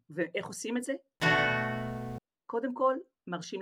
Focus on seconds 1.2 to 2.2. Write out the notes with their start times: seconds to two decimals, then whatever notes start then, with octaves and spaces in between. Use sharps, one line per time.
1.21 B2 A3 F#4